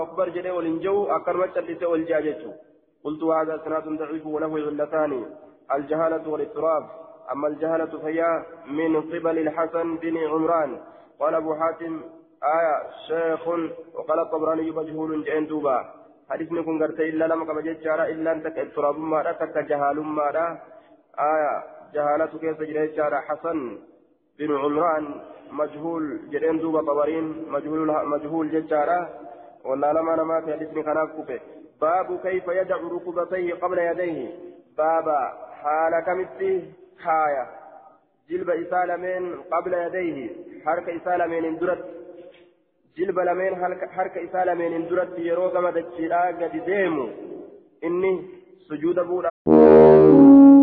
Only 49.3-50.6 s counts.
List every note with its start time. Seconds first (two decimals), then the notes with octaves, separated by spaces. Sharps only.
49.47 D#2
50.09 C#4